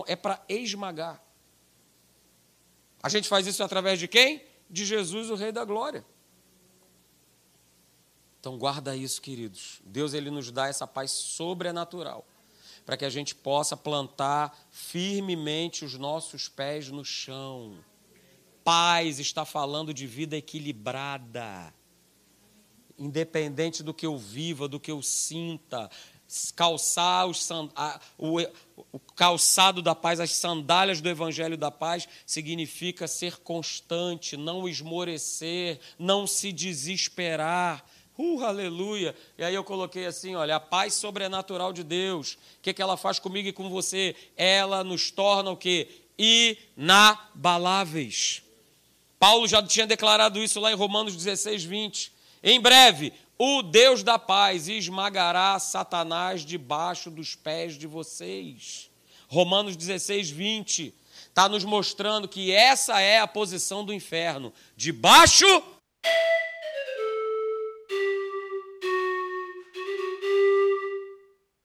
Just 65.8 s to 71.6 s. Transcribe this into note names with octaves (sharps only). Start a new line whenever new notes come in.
E5
D#5
C#5
C5
A4
G4
F#4
F#4
G4
F#4
G4